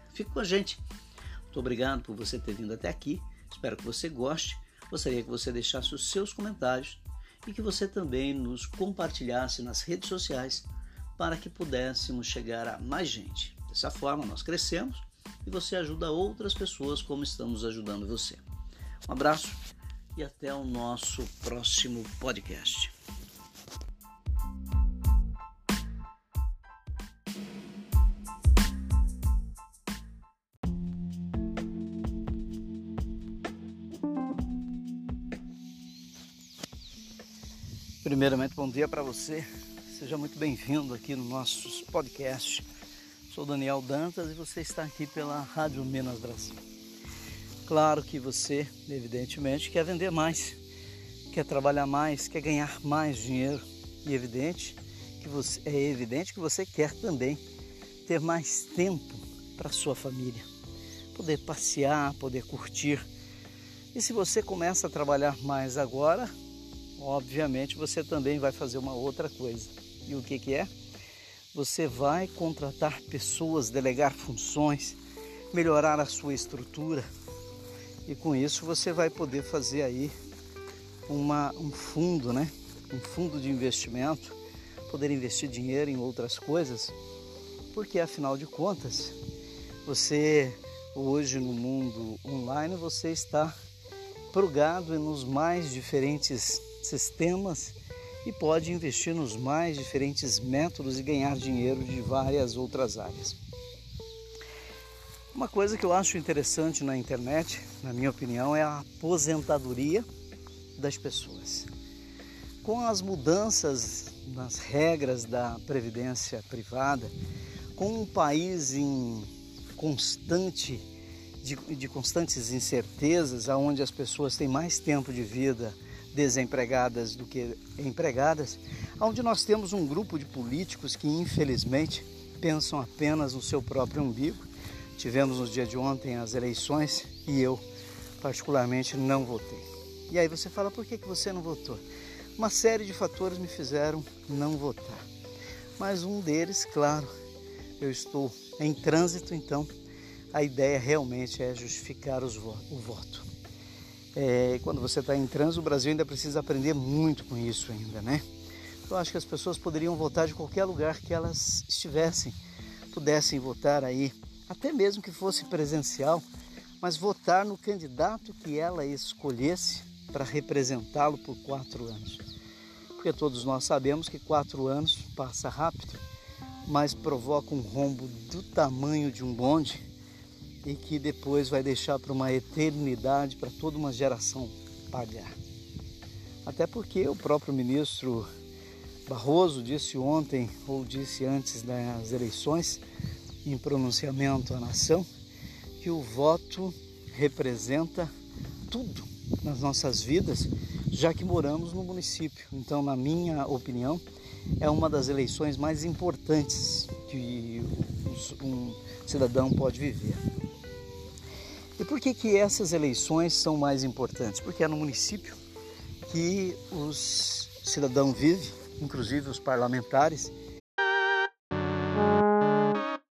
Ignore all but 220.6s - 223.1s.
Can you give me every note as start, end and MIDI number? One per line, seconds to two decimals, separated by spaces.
220.78 221.25 67
220.78 221.25 70
220.78 221.25 79
221.51 222.20 42
221.51 222.20 50
221.96 222.77 56
222.41 222.72 50
222.75 222.96 61
222.75 222.96 63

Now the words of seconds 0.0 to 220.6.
Fique com a gente. Muito obrigado por você ter vindo até aqui. Espero que você goste. Gostaria que você deixasse os seus comentários e que você também nos compartilhasse nas redes sociais para que pudéssemos chegar a mais gente. Dessa forma, nós crescemos e você ajuda outras pessoas como estamos ajudando você. Um abraço e até o nosso próximo podcast. Primeiramente, bom dia para você. Seja muito bem-vindo aqui no nosso podcast Sou Daniel Dantas e você está aqui pela Rádio Minas Brasil. Claro que você, evidentemente, quer vender mais, quer trabalhar mais, quer ganhar mais dinheiro e evidente que você é evidente que você quer também ter mais tempo para sua família, poder passear, poder curtir. E se você começa a trabalhar mais agora, obviamente você também vai fazer uma outra coisa. E o que que é? Você vai contratar pessoas, delegar funções, melhorar a sua estrutura e com isso você vai poder fazer aí uma, um fundo, né? Um fundo de investimento, poder investir dinheiro em outras coisas, porque afinal de contas, você hoje no mundo online você está plugado nos mais diferentes sistemas e pode investir nos mais diferentes métodos e ganhar dinheiro de várias outras áreas. Uma coisa que eu acho interessante na internet, na minha opinião, é a aposentadoria das pessoas. Com as mudanças nas regras da previdência privada, com um país em constante de, de constantes incertezas, aonde as pessoas têm mais tempo de vida desempregadas do que empregadas, onde nós temos um grupo de políticos que infelizmente pensam apenas no seu próprio umbigo. Tivemos no dia de ontem as eleições e eu particularmente não votei. E aí você fala, por que, que você não votou? Uma série de fatores me fizeram não votar. Mas um deles, claro, eu estou em trânsito, então a ideia realmente é justificar vo o voto. É, quando você está em trânsito, o Brasil ainda precisa aprender muito com isso ainda, né? Eu acho que as pessoas poderiam votar de qualquer lugar que elas estivessem, pudessem votar aí, até mesmo que fosse presencial, mas votar no candidato que ela escolhesse para representá-lo por quatro anos. Porque todos nós sabemos que quatro anos passa rápido, mas provoca um rombo do tamanho de um bonde e que depois vai deixar para uma eternidade para toda uma geração pagar. Até porque o próprio ministro Barroso disse ontem, ou disse antes das eleições, em pronunciamento à nação, que o voto representa tudo nas nossas vidas, já que moramos no município. Então, na minha opinião, é uma das eleições mais importantes que um cidadão pode viver. E por que, que essas eleições são mais importantes? Porque é no município que os cidadãos vivem, inclusive os parlamentares,